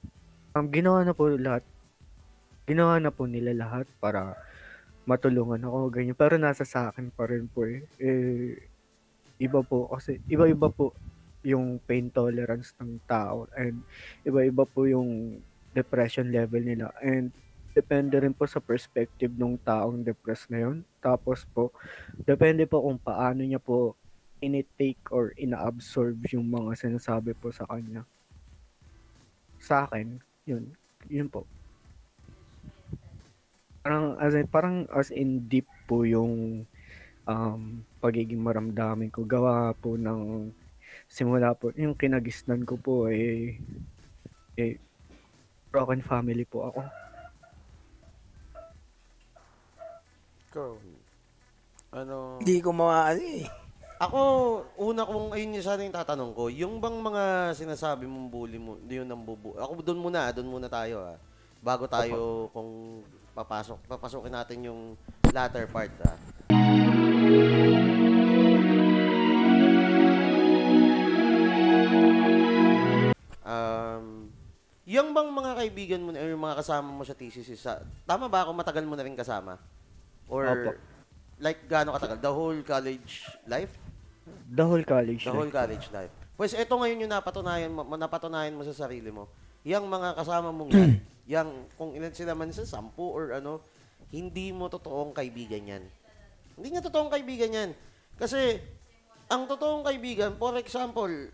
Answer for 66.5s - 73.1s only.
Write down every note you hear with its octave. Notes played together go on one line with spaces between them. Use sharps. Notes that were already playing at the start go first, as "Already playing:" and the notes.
Already playing: B2 G#3 D#4 F#5 A#5
B2 A#3 E4 A#4
G#4
A#4
F#3 A#3 E4 A#4
B4
F#3 A#3 D#4 E5
B5
A#5
F#3 A#3 C#4 E4 F#5
F#3 B3 D#4 G#5
G#5
F#3 A#3 E4 G#5
F#5
F#3 A#3 E4 G#5
B5
B2 G#3 B3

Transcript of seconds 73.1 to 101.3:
Um, yung bang mga kaibigan mo, or yung mga kasama mo sa TCC, sa, tama ba ako matagal mo na rin kasama? Or, Opo. like, gaano katagal? The whole college life? The whole college The whole life. college life. Pues ito ngayon yung napatunayan mo, napatunayan mo sa sarili mo. Yang mga kasama mong yan, yang kung ilan sila man sa sampu or ano, hindi mo totoong kaibigan yan. Hindi nga totoong kaibigan yan. Kasi, ang totoong kaibigan, for example,